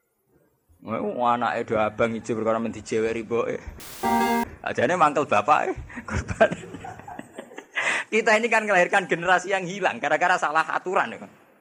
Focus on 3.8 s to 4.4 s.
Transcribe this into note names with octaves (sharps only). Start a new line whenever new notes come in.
A#3 G4
A#3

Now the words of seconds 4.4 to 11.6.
Ajane mangkel bapak korban. Kita ini kan melahirkan generasi yang hilang gara-gara salah aturan ya.